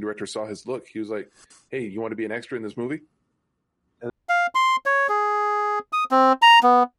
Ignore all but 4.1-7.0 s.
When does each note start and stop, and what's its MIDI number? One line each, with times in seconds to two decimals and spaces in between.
4.29 4.47 77
4.55 4.76 84
4.86 5.07 73
5.09 5.79 68
5.93 6.04 87
6.11 6.33 60
6.42 6.59 82
6.63 6.83 59